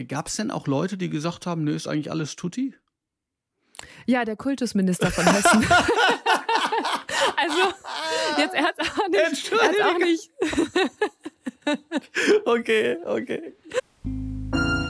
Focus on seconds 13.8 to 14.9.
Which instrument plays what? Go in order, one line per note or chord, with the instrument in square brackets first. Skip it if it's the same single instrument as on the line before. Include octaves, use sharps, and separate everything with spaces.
[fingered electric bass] G#1 C4
[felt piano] E2 C#3 [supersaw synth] F6